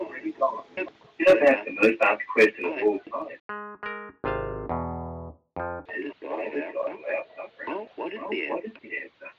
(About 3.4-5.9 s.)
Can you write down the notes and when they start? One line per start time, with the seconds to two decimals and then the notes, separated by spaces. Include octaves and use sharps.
3.49 G#3
3.83 G#3 A#4
4.24 G#1 C3 F4 C5 F5
4.69 E2 B2
5.56 F2 F3